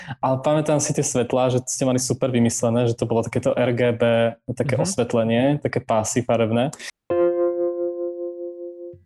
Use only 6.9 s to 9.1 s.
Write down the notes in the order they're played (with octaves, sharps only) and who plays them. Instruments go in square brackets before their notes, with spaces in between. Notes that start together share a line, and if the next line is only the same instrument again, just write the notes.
[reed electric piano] F4 C5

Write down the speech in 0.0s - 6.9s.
Ale pamätám si tie svetlá, že ste mali super vymyslené, že to bolo takéto RGB, také mm-hmm. osvetlenie, také pásy farebné.